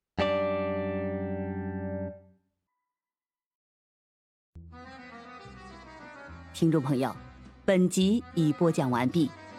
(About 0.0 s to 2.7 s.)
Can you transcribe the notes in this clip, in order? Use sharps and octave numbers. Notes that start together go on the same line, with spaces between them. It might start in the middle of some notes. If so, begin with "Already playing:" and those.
F#2 G3 D4 D5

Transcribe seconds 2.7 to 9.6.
听众朋友，本集已播讲完毕，